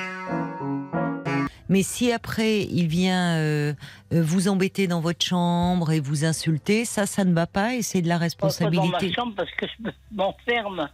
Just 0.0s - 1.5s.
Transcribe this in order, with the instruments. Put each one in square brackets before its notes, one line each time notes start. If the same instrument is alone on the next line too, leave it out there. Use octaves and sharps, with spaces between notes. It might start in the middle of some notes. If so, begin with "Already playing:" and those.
Already playing: [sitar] F#3
[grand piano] E3 A#3 C#4
C#3
E3 A#3 C#4
[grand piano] C#3 [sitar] E3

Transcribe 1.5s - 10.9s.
Mais si après il vient euh, vous embêter dans votre chambre et vous insulter, ça, ça ne va pas et c'est de la Pas dans ma responsabilité. chambre parce que je me- m'enferme.